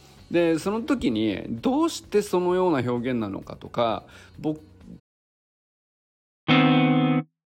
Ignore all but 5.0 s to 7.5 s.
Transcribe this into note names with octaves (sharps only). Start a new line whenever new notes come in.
D#3 B3 C4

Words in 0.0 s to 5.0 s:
でその時にどうしてそのような表現なのかとか僕